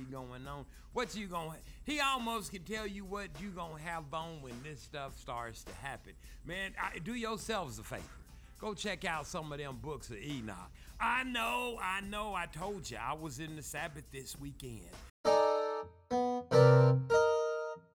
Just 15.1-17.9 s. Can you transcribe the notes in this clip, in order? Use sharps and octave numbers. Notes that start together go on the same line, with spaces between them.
D#4 A4 D5 G#5 A#5
B3
C3 C4 A#4 B4 D5 A5
A#4 D#5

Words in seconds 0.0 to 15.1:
going on, what you gonna. He almost can tell you what you gonna have on when this stuff starts to happen. Man, I, do yourselves a favor. Go check out some of them books of Enoch. I know, I know, I told you I was in the Sabbath this weekend.